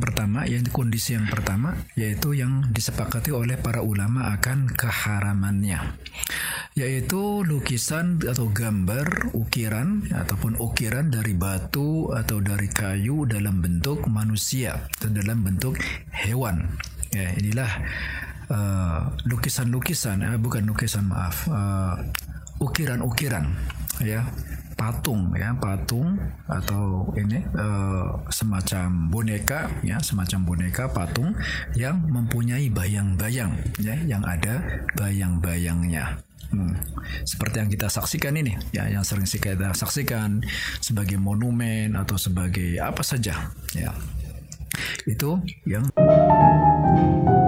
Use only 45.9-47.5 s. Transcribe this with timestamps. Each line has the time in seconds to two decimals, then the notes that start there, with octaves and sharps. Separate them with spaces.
45.97 D#2 D3 F#3 D#5
46.08 E5
46.19 F5
46.30 A5
46.40 D#2 D3 F#3 G#5
46.62 G#5
46.84 F#1 F2 C3 D#3 G5
47.27 C3 D#3 F#5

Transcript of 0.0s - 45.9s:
pertama, yang kondisi yang pertama yaitu yang disepakati oleh para ulama akan keharamannya. Yaitu lukisan atau gambar ukiran ataupun ukiran dari batu atau dari kayu dalam bentuk manusia atau dalam bentuk hewan. Ya, inilah uh, lukisan-lukisan, eh, bukan lukisan maaf, uh, ukiran-ukiran ya patung ya patung atau ini eh, semacam boneka ya semacam boneka patung yang mempunyai bayang-bayang ya yang ada bayang-bayangnya Hmm. Seperti yang kita saksikan ini, ya, yang sering kita saksikan sebagai monumen atau sebagai apa saja, ya, itu yang